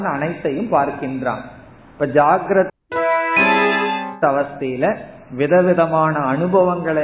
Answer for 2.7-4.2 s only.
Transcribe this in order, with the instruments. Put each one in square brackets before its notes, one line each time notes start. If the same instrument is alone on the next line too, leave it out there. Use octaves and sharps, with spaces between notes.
[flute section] E4 [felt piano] B4 E5
[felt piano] G3 C4 C#4 [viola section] G#4 A5 [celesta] D#7